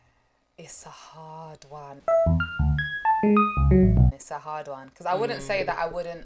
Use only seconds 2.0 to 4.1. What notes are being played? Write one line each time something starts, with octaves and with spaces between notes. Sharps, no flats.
E5
E2
F6
D2
G#6
A5
G#3
D#6
C#2
F#3
A1
B1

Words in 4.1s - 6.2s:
It's a hard one because I wouldn't say that I wouldn't.